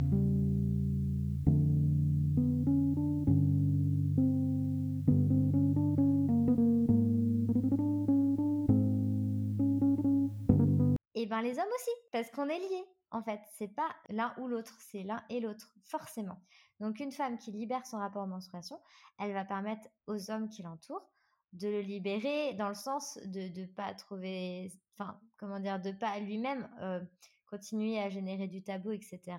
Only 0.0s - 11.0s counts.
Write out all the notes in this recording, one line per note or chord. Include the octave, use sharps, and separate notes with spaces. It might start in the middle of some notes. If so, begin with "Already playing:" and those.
Already playing: E2 C#3
G3
F2 D3 A3
B3
C#4
D4
G2 D3 C#4
C4
G2 D3 B3
C4
C#4
D4
C#4
A#3
B3
A#3
G#2 A#3
A#3
B3
C4
C#4
D4
C#4
D4
G#2 C4
C#4
C#4
D4
C#4
G2 D3 B3
A#3
B3
B3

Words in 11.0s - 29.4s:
et ben les hommes aussi, parce qu'on est liés. En fait, c'est pas l'un ou l'autre, c'est l'un et l'autre, forcément. Donc une femme qui libère son rapport aux menstruation, elle va permettre aux hommes qui l'entourent de le libérer dans le sens de ne pas trouver, enfin, comment dire, de pas lui-même euh, continuer à générer du tabou, etc.,